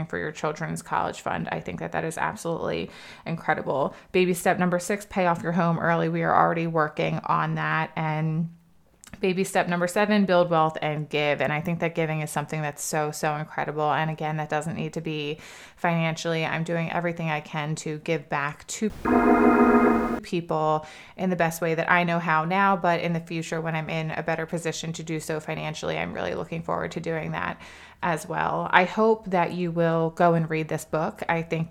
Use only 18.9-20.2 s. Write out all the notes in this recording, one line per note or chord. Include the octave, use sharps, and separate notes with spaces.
A#3 B3 D#4 F4 G#4